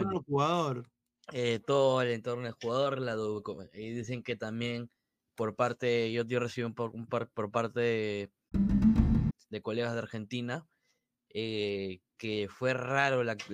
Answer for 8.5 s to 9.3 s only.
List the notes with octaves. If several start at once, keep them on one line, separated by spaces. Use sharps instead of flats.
G3
F2 G#3
A3
D#1 D2
D#3